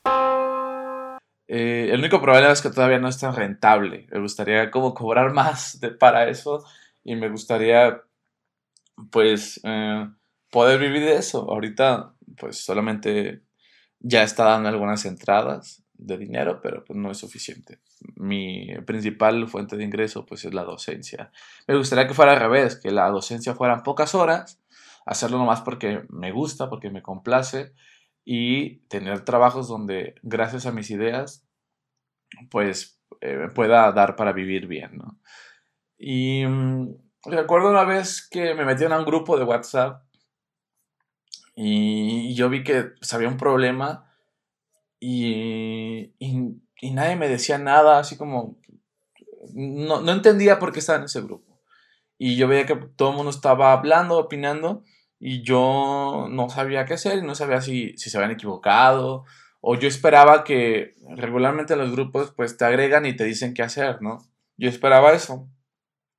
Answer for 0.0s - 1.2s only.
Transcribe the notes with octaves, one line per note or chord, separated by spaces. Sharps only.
C4 G#5 A5 D#6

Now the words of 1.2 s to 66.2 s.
eh, el único problema es que todavía no es tan rentable. Me gustaría como cobrar más para eso y me gustaría, pues, eh, poder vivir de eso. Ahorita, pues, solamente ya está dando algunas entradas de dinero, pero pues no es suficiente. Mi principal fuente de ingreso pues es la docencia. Me gustaría que fuera al revés, que la docencia fueran pocas horas, hacerlo nomás porque me gusta, porque me complace y tener trabajos donde gracias a mis ideas pues eh, pueda dar para vivir bien, ¿no? Y mm, recuerdo una vez que me metí en un grupo de WhatsApp y yo vi que pues, había un problema y, y, nadie me decía nada, así como... No, no entendía por qué estaba en ese grupo. Y yo veía que todo el mundo estaba hablando, opinando, y yo no sabía qué hacer, y no sabía si, si se habían equivocado, o yo esperaba que regularmente los grupos pues te agregan y te dicen qué hacer, ¿no? Yo esperaba eso.